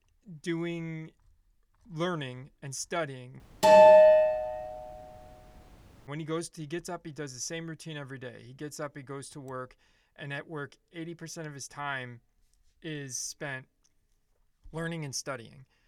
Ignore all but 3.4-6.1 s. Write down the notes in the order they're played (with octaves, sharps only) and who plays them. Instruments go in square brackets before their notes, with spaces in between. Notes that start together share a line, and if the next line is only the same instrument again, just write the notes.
[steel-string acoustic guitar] D#5 F#5 A5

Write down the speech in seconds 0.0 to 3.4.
doing learning and studying.